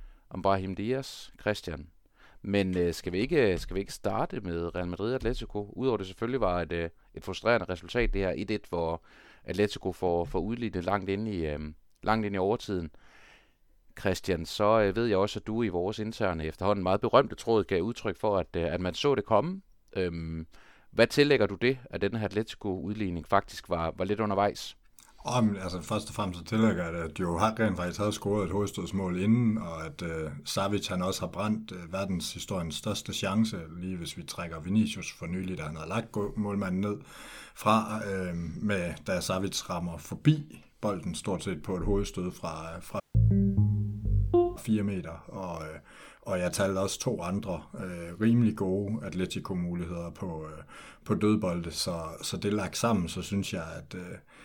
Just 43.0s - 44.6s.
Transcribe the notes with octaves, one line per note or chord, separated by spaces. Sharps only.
A1
G3
G#2
G1
F4